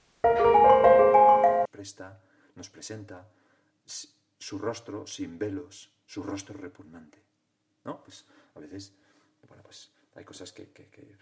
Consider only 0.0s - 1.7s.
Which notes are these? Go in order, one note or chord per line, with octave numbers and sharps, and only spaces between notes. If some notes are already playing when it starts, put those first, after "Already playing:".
A#4 F5
G#4 A#4
G#5
C5
C6
C5 F5
G#4
G#5
C6
F5